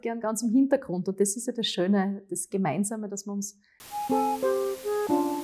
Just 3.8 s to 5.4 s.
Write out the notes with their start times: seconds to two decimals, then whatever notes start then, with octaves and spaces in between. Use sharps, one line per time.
3.92 G#5
4.10 C4 A4 G#5
4.43 G4 C5
4.84 G#4
5.09 C#4 D4 F4 A5